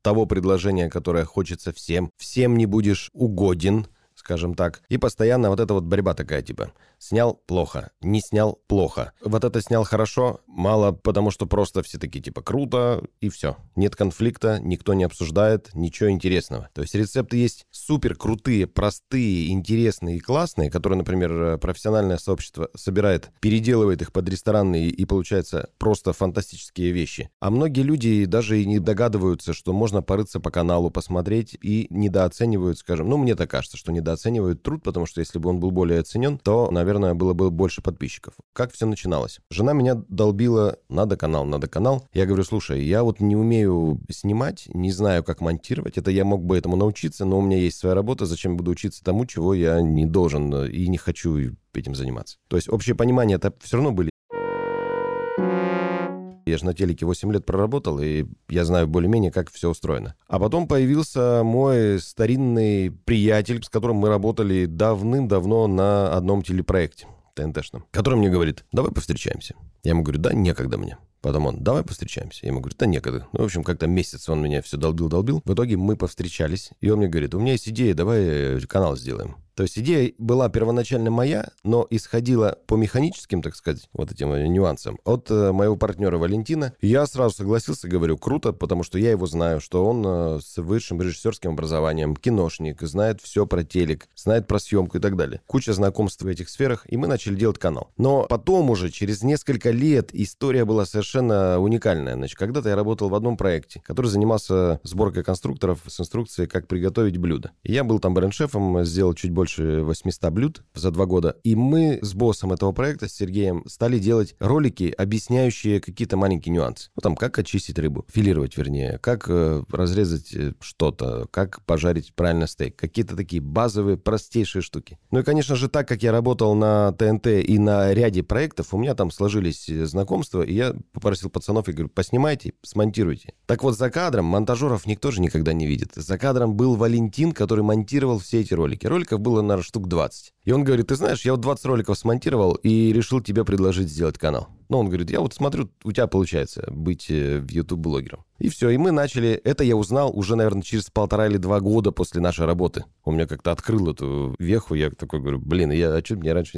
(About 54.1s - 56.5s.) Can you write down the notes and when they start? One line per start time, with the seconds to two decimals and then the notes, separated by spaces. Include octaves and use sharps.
54.33 F#1 A#4 B4
55.38 F3 F#3 C#4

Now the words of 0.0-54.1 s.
того предложения, которое хочется всем, всем не будешь угоден, скажем так. И постоянно вот эта вот борьба такая, типа, снял плохо, не снял плохо. Вот это снял хорошо, мало, потому что просто все такие, типа, круто, и все. Нет конфликта, никто не обсуждает, ничего интересного. То есть рецепты есть супер крутые, простые, интересные и классные, которые, например, профессиональное сообщество собирает, переделывает их под ресторанные и получается просто фантастические вещи. А многие люди даже и не догадываются, что можно порыться по каналу, посмотреть и недооценивают, скажем, ну, мне так кажется, что недооценивают оценивают труд, потому что если бы он был более оценен, то, наверное, было бы больше подписчиков. Как все начиналось? Жена меня долбила, надо канал, надо канал. Я говорю, слушай, я вот не умею снимать, не знаю, как монтировать. Это я мог бы этому научиться, но у меня есть своя работа, зачем буду учиться тому, чего я не должен и не хочу этим заниматься. То есть общее понимание это все равно были.